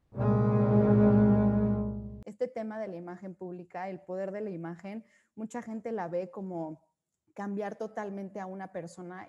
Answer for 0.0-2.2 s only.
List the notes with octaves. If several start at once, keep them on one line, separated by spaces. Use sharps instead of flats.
C2 A#2 G3 G#3